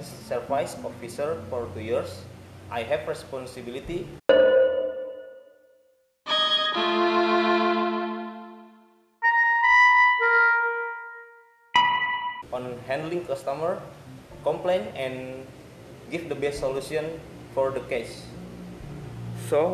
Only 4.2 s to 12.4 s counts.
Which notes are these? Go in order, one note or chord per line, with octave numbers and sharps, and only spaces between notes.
C5
D#5 G#6
A3 F4
A#5
B5
A#4
B5